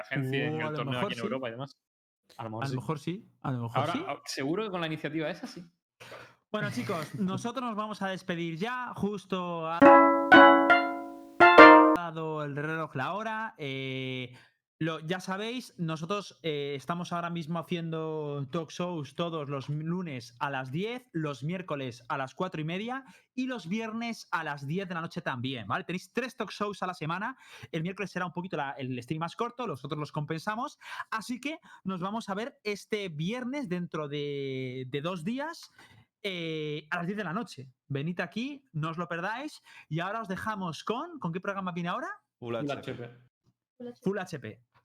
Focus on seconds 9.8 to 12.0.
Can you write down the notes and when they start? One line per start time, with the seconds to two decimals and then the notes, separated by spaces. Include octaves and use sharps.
9.82 C#4 E4
10.32 C#4 E4 F#5
10.70 F5
11.40 F4 F5 A5
11.58 D#4 A#4 C5 D5 F5